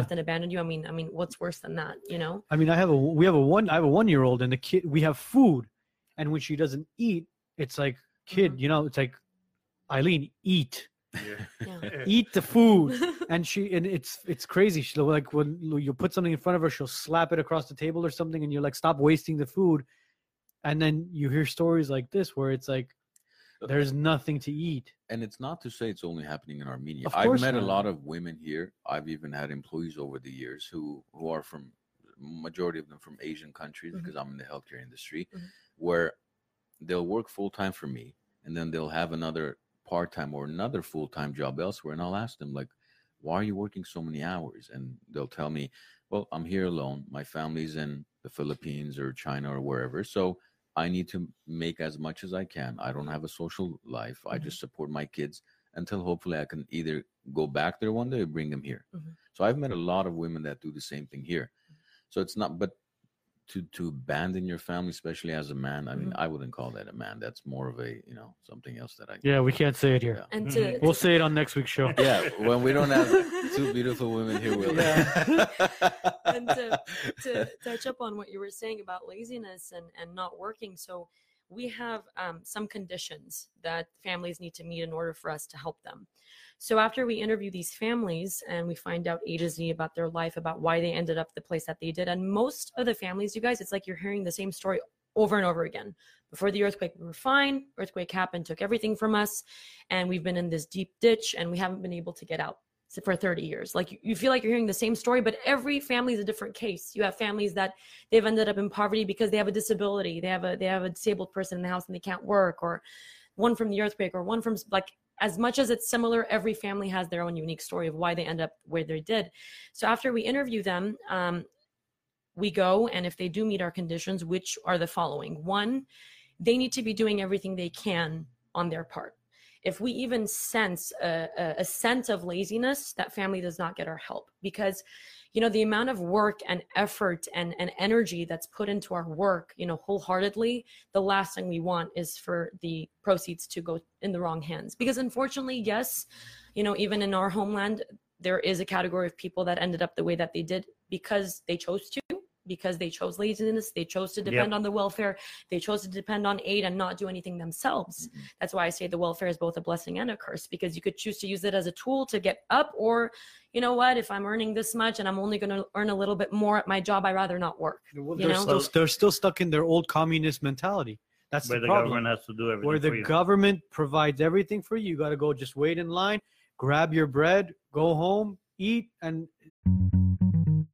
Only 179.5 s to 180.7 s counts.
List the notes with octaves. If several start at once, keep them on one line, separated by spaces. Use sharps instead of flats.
F#2 F#3
F#2
F#2 F#3
G2 F#3
E3
D#3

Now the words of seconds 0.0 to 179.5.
left and abandoned you. I mean, I mean, what's worse than that? You know? I mean, I have a we have a one I have a one year old and the kid we have food, and when she doesn't eat, it's like kid, Mhm. you know, it's like Eileen, eat, Yeah. Yeah. eat the food, and she and it's it's crazy. She'll like when you put something in front of her, she'll slap it across the table or something, and you're like, stop wasting the food, and then you hear stories like this where it's like there's nothing to eat. and it's not to say it's only happening in Armenia. Of I've course met a lot of women here. I've even had employees over the years who who are from majority of them from Asian countries Mhm. because I'm in the healthcare industry, Mhm. where they'll work full time for me, and then they'll have another part time or another full time job elsewhere, and I'll ask them like, "Why are you working so many hours?" And they'll tell me, "Well, I'm here alone. My family's in the Philippines or China or wherever, so." I need to make as much as I can. I don't have a social life. I Mhm. just support my kids until hopefully I can either go back there one day or bring them here. Mhm. So I've met a lot of women that do the same thing here. So it's not, but to to abandon your family, especially as a man, I mean, Mhm. I wouldn't call that a man. That's more of a you know something else that I. Yeah, we can't say it here. Yeah. And to, We'll say it on next week's show. Yeah, when we don't have two beautiful women here, we'll. and to, to touch up on what you were saying about laziness and, and not working. So we have um, some conditions that families need to meet in order for us to help them. So after we interview these families and we find out A to Z about their life, about why they ended up the place that they did, and most of the families, you guys, it's like you're hearing the same story over and over again. Before the earthquake, we were fine. Earthquake happened, took everything from us, and we've been in this deep ditch, and we haven't been able to get out for 30 years. Like you, feel like you're hearing the same story, but every family is a different case. You have families that they've ended up in poverty because they have a disability. They have a they have a disabled person in the house and they can't work, or one from the earthquake, or one from like as much as it's similar, every family has their own unique story of why they end up where they did. So after we interview them, um, we go and if they do meet our conditions, which are the following: one, they need to be doing everything they can on their part if we even sense a, a, a, sense of laziness, that family does not get our help because, you know, the amount of work and effort and, and energy that's put into our work, you know, wholeheartedly, the last thing we want is for the proceeds to go in the wrong hands. Because unfortunately, yes, you know, even in our homeland, there is a category of people that ended up the way that they did because they chose to because they chose laziness they chose to depend Yep. on the welfare they chose to depend on aid and not do anything themselves Mhm. that's why i say the welfare is both a blessing and a curse because you could choose to use it as a tool to get up or you know what if i'm earning this much and i'm only going to earn a little bit more at my job i'd rather not work Well, You they're, know? still, they're still stuck in their old communist mentality. That's where the the government has to do everything Where for the you. government provides everything for you. You got to go just wait in line, grab your bread, go home, eat, and